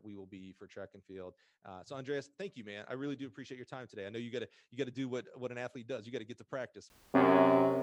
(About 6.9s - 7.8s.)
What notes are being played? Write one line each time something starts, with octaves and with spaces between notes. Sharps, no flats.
F#2 C3